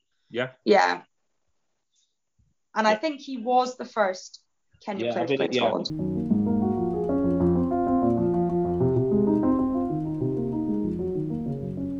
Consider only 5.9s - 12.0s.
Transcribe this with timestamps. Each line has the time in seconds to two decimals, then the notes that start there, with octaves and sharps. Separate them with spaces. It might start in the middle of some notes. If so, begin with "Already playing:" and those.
Already playing: D#3
5.99 F#2
6.15 A#3
6.31 G#2
6.46 A#3
6.61 F#4
6.77 F3
6.93 G#4
7.09 C#4
7.24 F2
7.40 F2
7.55 C4
7.71 F4
7.87 C4
8.02 A#2
8.18 F3
8.34 F3
8.49 F3
8.65 F2
8.80 C3
8.96 C3
9.11 G#3
9.27 D#4
9.43 C4
9.59 C4
9.74 F4
9.90 D#3
10.05 D#4
10.21 C3
10.37 A#3
10.52 D#4
10.68 G#3
10.83 F2
10.99 F#3
11.15 D#3
11.30 A#3
11.46 C#3
11.61 F#2
11.77 C#4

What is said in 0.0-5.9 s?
Yeah, Yeah. And I think he was the first Kenyan yeah, player to play in yeah, Scotland.